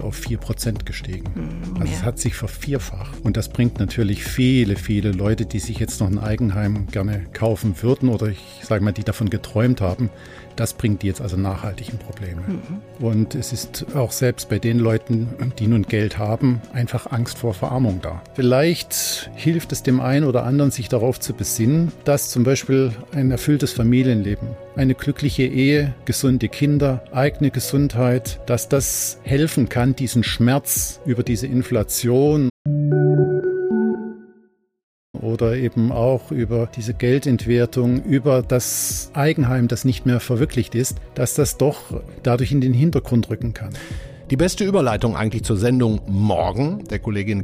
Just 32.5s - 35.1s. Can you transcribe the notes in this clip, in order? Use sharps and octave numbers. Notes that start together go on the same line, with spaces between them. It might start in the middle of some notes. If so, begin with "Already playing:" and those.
D3
F#4
F#4
F#4
A3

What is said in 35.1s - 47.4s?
oder eben auch über diese Geldentwertung, über das Eigenheim, das nicht mehr verwirklicht ist, dass das doch dadurch in den Hintergrund rücken kann. Die beste Überleitung eigentlich zur Sendung morgen der Kollegin